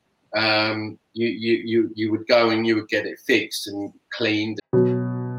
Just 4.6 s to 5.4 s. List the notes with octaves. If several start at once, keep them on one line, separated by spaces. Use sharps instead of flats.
B2 F#3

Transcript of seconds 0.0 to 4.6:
Um, you, you you you would go and you would get it fixed and cleaned